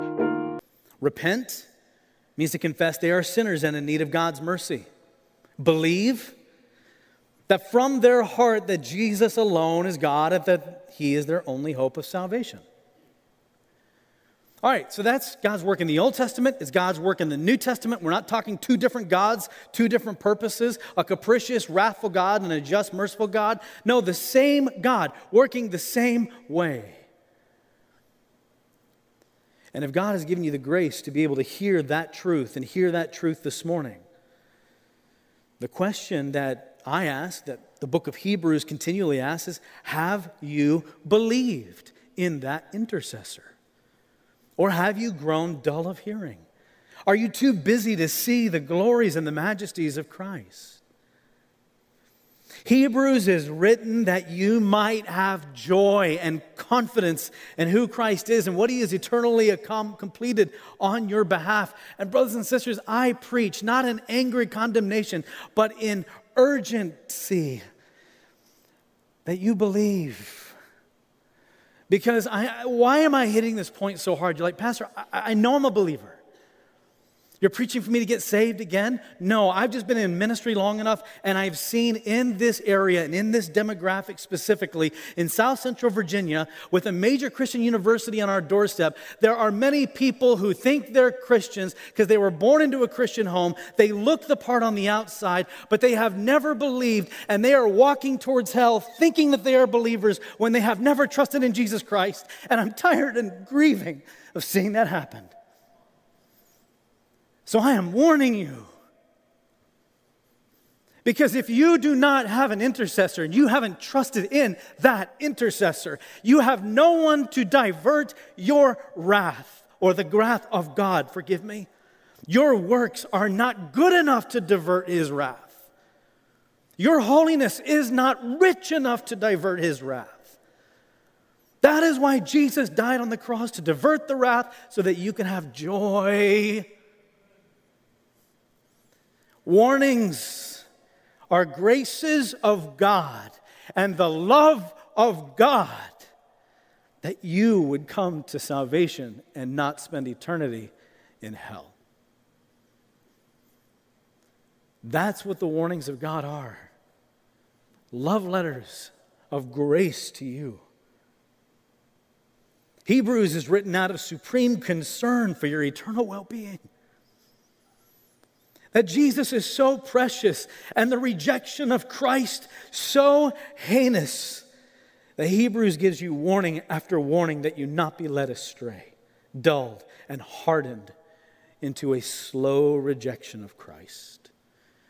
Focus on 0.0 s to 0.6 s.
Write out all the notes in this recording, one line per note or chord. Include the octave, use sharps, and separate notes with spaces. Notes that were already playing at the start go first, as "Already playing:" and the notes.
Already playing: D#3 F4 A#4
D#3 A#3 F4 A#4